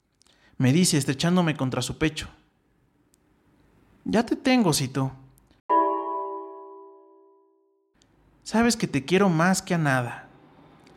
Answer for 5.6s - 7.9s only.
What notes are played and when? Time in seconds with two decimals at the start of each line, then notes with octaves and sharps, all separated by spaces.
5.69 E4 G4 D5 E5 G#5 B5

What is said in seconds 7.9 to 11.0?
Sabes que te quiero más que a nada.